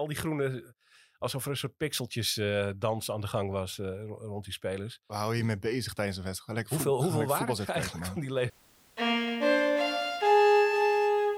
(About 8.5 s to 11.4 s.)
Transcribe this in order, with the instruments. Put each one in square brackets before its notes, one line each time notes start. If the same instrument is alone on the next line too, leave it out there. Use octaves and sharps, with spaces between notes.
[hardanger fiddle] A#3
[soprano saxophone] D4 [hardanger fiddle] C5
[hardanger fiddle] F5
[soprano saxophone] G#4 [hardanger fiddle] A5
[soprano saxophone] G#4